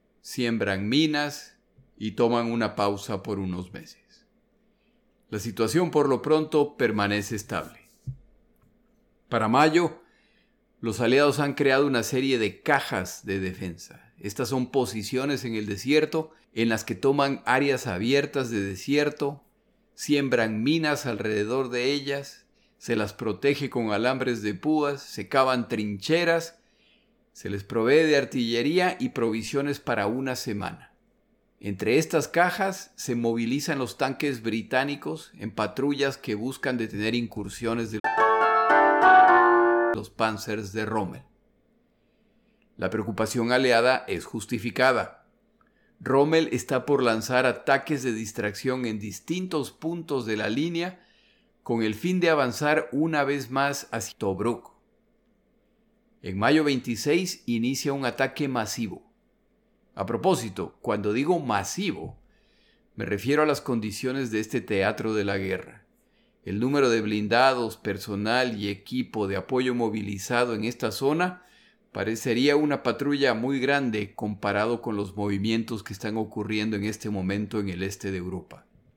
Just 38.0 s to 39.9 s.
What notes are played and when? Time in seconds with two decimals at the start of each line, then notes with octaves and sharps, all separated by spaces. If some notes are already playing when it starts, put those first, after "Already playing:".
38.04 G5 A5
38.17 A3 C#5
38.41 F5 E6
38.69 D4 E4 G4
39.02 A#3 F#4 G#5
39.28 F4